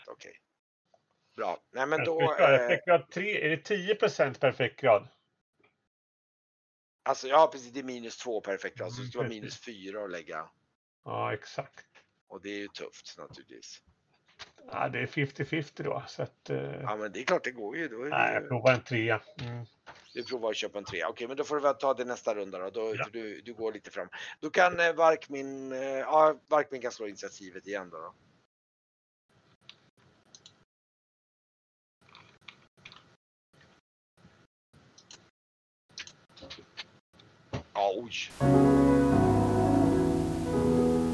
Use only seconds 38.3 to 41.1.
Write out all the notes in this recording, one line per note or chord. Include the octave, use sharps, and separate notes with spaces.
C#2 B2 F#3 C#4 C#5
G#4
B4
C#5
B4
G#1 G#2 F#3 B3 F#4
F#4
E4
C#4
E4
E2 E3 B3 F#4
B4
E2 B2 B3 G#4
G#4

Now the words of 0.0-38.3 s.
Okej. Bra. Nej men då. perfekt grad, Eh, perfekt grad 3, är det 10 procent perfekt grad? alltså ja precis, det är minus två perfekt grad. Så det ska vara Mm, minus fyra att lägga. Ja, exakt. Och det är ju tufft naturligtvis. Ja, det är 50-50 då. Så att, eh, Ja men det är klart det går ju. Då är nej, det jag provar en trea. Mm. Du provar att köpa en trea. Okej, men då får du väl ta det nästa runda då. då Ja. du, du går lite fram. Då kan eh, Varkmin, eh, ja, Varkmin kan slå initiativet igen då. då. Ja, oj,